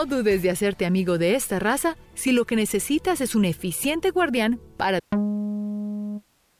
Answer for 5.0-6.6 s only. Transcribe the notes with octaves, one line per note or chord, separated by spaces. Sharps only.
G#3